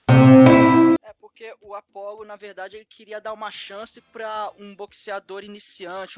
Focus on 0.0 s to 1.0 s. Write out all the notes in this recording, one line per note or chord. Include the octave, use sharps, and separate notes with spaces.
C3
E4